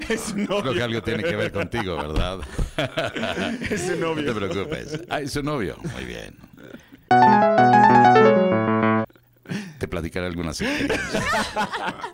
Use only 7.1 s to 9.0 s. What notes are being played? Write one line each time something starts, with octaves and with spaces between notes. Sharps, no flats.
B2 F#5
G#3 A5
G#5
G#3 E5
B2 F#5
G#3 G#5
A5
B2
G#5
B2 F#5
A4
G#3 C#5
F#3
A2
A2
A2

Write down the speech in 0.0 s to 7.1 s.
Es su novio. Creo que algo tiene que ver contigo, ¿verdad? Es su novio. No te preocupes. Ah, es su novio. Muy bien.